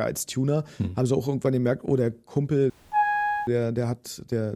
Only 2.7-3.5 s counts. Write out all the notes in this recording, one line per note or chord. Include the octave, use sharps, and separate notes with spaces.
G#5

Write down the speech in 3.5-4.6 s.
der, der hat, der,